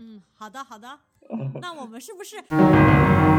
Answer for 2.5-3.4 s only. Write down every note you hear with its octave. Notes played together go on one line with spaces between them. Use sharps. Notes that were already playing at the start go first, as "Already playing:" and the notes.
Already playing: D#3
F#3
G#1
G#1
F#2
D#3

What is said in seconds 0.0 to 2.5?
嗯，好的好的。那我们是不是？